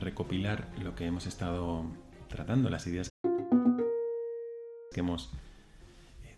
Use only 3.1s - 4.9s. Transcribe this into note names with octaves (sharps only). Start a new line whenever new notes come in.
F4
F4
B3
B3
A#4